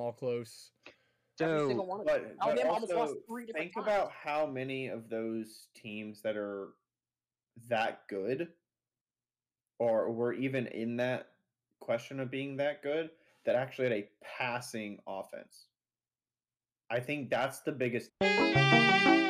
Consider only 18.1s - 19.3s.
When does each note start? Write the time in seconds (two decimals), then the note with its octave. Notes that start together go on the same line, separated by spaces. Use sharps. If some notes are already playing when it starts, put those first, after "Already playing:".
18.21 G3 G#4
18.37 A#3 C#4 E4
18.55 C#3 G4
18.72 E3 A#3 E4
18.89 G3
19.06 C#4 E4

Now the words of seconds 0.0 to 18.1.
all close. So one of them. But, but also lost three different think times. about how many of those teams that are that good or were even in that question of being that good that actually had a passing offense. I think that's the biggest